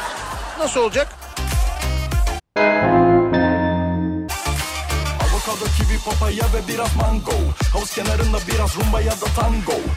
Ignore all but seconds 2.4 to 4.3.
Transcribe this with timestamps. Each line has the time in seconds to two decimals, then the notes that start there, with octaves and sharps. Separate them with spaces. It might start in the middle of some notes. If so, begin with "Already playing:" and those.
2.56 G#3 D#4 B4 E5 G#5 C7
2.81 A1 C4 F4
3.32 F2 D#4 A6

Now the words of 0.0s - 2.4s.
Nasıl olacak?